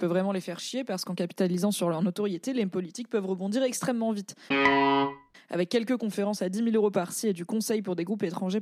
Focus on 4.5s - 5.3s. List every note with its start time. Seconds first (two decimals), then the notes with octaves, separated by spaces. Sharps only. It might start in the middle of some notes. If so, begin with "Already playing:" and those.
4.51 C#3
4.65 B5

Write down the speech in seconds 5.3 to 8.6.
Avec quelques conférences à 10 000 euros par-ci et du conseil pour des groupes étrangers